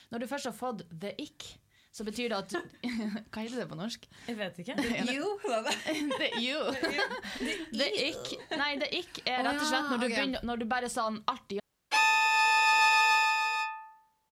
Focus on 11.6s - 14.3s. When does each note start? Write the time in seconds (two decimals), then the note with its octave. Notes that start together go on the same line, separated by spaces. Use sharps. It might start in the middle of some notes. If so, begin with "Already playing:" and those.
11.92 A5 D#6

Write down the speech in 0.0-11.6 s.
Når du først har fått the ick, så betyr det at Hva heter det på norsk? Jeg vet ikke. The you. The ick. Nei, the ick er rett og slett når du, begynner, når du bare sånn artig